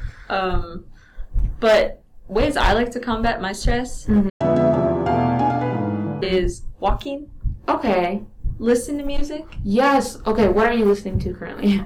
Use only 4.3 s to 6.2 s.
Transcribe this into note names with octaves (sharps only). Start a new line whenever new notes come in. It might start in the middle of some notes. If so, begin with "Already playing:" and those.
F2 D3 G#3 B3 E5
E5
E2 C3 F3 E5
E2 B2 A3 F5
B2 B3 D4 G#5
F5
B4
G#2 E3 A3
D3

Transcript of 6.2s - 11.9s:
is walking, okay. listen to music. Yes. Okay. What are you listening to currently?